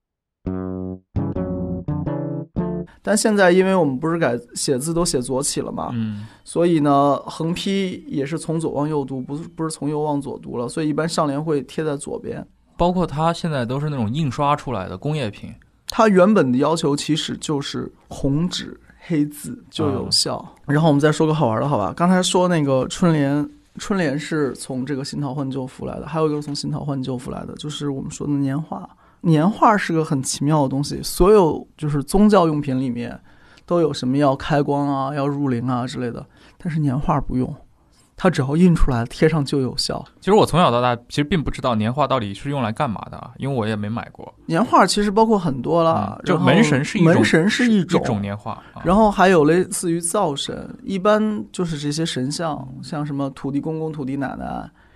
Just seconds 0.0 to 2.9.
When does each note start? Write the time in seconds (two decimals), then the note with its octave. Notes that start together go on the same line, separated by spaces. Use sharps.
0.47 F#2
1.16 G2 C#3 E3
1.35 A1 F2 F#3 C#4
1.88 F2 D3
2.06 C#3 E3 C#4 D4
2.56 D2 F3 A3